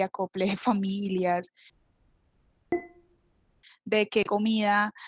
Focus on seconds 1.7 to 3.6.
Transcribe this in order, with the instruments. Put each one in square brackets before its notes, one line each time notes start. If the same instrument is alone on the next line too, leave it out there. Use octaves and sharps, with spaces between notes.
[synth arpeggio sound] F4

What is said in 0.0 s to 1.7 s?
acople de familias,